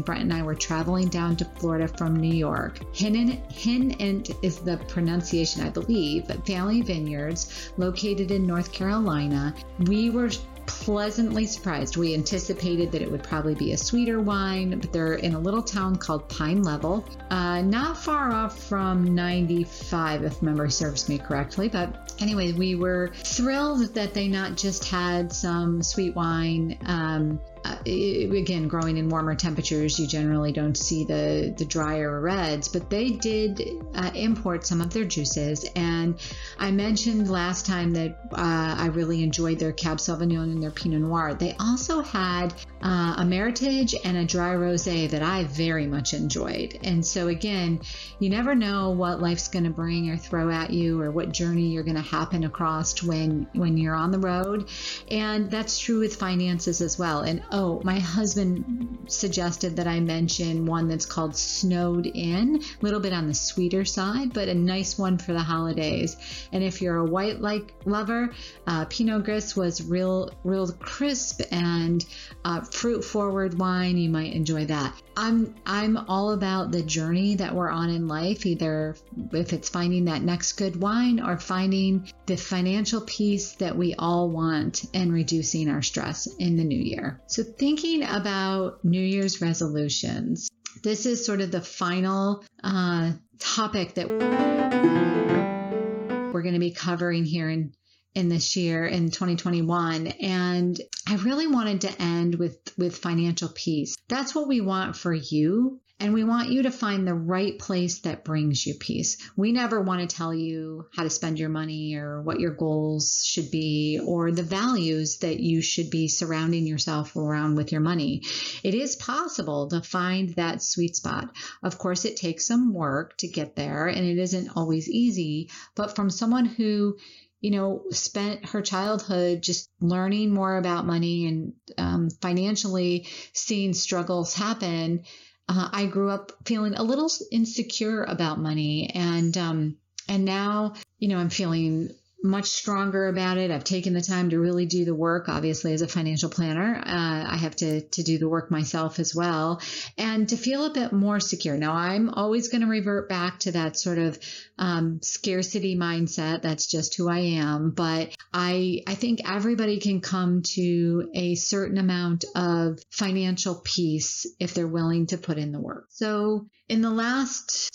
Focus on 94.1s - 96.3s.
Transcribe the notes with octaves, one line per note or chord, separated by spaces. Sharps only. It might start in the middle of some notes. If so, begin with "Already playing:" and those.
Already playing: A3
B3
C4
D4
C4
B3
E3
F3
A3
F3
G3
A3
B3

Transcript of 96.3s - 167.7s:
we're going to be covering here in in this year in 2021 and I really wanted to end with with financial peace. That's what we want for you and we want you to find the right place that brings you peace. We never want to tell you how to spend your money or what your goals should be or the values that you should be surrounding yourself around with your money. It is possible to find that sweet spot. Of course, it takes some work to get there and it isn't always easy, but from someone who you know, spent her childhood just learning more about money and um, financially seeing struggles happen. Uh, I grew up feeling a little insecure about money, and um, and now, you know, I'm feeling much stronger about it. I've taken the time to really do the work. Obviously, as a financial planner, uh, I have to to do the work myself as well, and to feel a bit more secure. Now, I'm always going to revert back to that sort of um, scarcity mindset. That's just who I am. But I I think everybody can come to a certain amount of financial peace if they're willing to put in the work. So, in the last